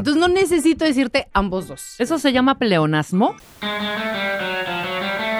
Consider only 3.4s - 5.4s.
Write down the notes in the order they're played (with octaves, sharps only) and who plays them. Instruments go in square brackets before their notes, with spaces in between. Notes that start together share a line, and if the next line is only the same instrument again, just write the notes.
[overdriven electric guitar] G#3
G#3
A3
G3
F#3
F3
F#3
G3
A3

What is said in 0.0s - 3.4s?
Entonces no necesito decirte ambos dos. ¿Eso se llama pleonasmo?